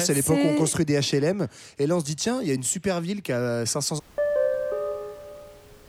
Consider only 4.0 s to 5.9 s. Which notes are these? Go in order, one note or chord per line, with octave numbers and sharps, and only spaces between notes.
D5
C5
D5
G#4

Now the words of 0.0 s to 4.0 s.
c'est l'époque où on construit des HLM. Et là, on se dit, tiens, il y a une super ville qui a 500